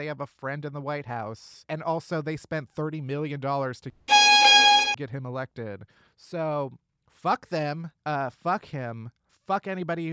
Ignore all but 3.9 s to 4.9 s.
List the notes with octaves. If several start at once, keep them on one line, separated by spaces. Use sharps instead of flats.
G#5
G#5